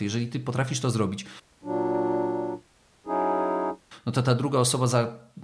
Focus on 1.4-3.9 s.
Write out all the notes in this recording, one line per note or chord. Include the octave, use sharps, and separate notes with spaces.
A#2 F#3 D4
F#3 C#4 D#4 E4 G#4